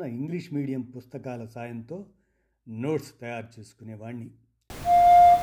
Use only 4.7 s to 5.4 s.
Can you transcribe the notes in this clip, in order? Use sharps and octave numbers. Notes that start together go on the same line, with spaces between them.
F5